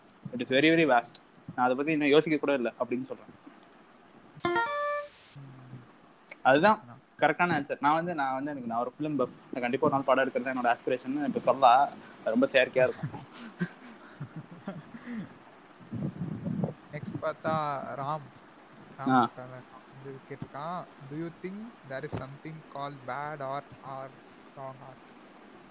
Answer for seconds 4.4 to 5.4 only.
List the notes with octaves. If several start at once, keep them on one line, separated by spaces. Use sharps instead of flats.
F4
A#4
D5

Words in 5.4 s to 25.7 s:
அதுதான் கரெக்டான ஆன்சர் நான் வந்து நான் வந்து எனக்கு நான் ஒரு ஃபிலிம் பஃப் கண்டிப்பா ஒரு நாள் படம் எடுக்கிறது என்னோட ஆஸ்பிரேஷன் இப்போ சொல்ல ரொம்ப செயற்கையா இருக்கும் நெக்ஸ்ட் பார்த்தா ராம். ராம் கேட்டிருக்கான். Do you think there is something call bad art or wrong art